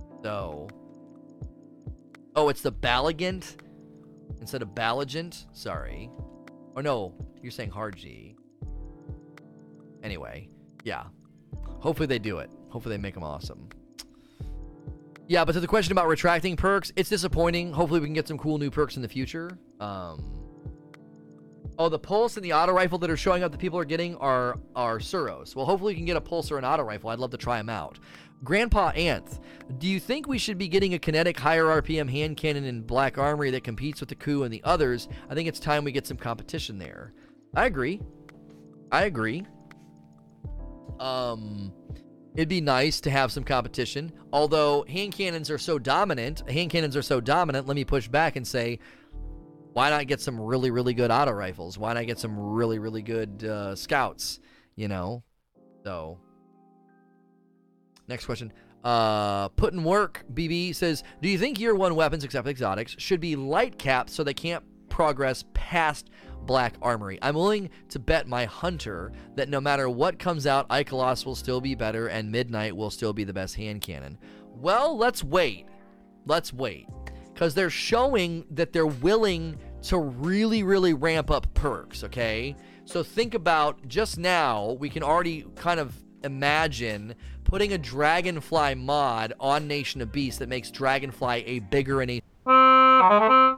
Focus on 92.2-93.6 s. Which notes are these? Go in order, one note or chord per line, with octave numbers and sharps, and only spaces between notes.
C4
F#3
G#3
A3
C4